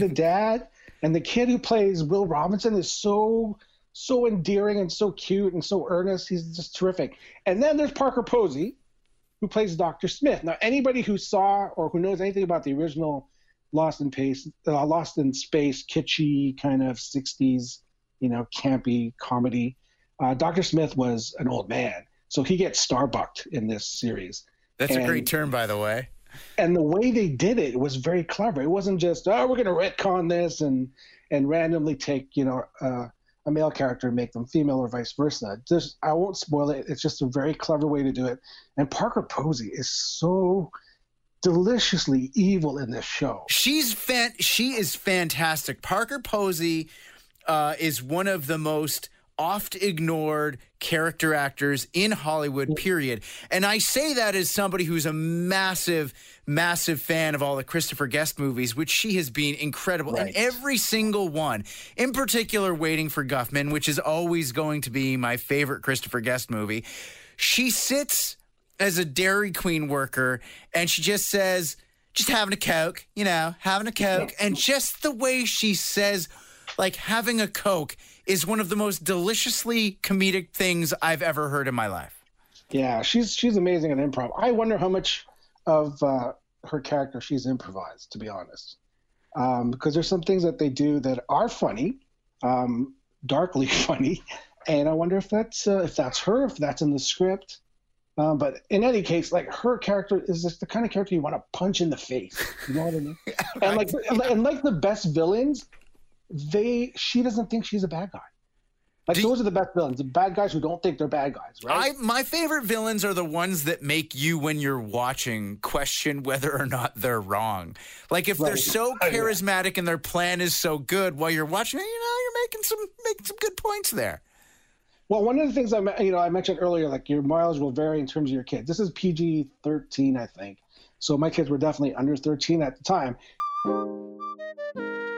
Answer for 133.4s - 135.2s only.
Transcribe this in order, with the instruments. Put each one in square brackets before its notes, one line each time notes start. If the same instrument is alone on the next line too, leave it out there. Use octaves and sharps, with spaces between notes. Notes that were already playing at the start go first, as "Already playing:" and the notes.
Already playing: [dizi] D6
[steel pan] G#3 D#4 G4 C5
[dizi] D6
D#5
D5
[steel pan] G#3 C4 D#4 [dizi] A#4 C5